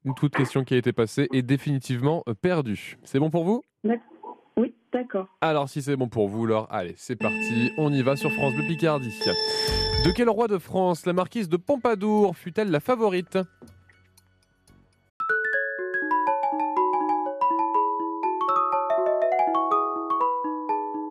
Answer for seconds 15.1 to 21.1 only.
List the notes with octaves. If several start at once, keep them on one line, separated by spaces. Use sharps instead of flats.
E6
A4 F#6
A6
C#5 G#6
F#4
G#6
D#4
B5
C#5 A5
G#5
D#4
A5
F#4 B5
G#5
D#4
G#5
C#5
B5
E4
A5
G#4 B5
E4
F#4 A5
C#6
C#5 E6
D#6
C#5 A5
E5
F#4
D#5
B4 E5
F#5
G#5
E4
C#6
G#4 D#6
E4
C#6
B4 B5
D#4
G#4 A5
D#4